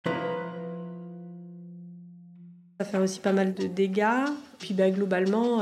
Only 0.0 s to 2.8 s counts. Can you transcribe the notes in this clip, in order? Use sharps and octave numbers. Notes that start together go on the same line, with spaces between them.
F3 E4 B4 A#5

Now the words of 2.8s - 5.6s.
à faire aussi pas mal de dégâts. Puis bah, globalement,